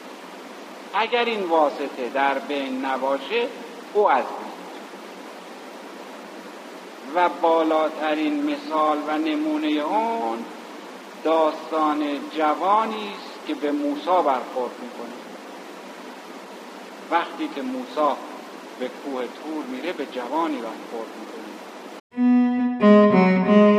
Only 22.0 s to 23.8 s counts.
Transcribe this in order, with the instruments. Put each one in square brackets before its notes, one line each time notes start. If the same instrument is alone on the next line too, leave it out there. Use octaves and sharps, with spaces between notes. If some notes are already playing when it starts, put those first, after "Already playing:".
[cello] B3
G#3
F#3
G#3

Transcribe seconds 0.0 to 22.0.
اگر این واسطه در بین نباشه او از و بالاترین مثال و نمونه اون داستان جوانی است که به موسی برخورد می‌کنه. وقتی که موسی به کوه تور میره به جوانی برخورد می‌کنه.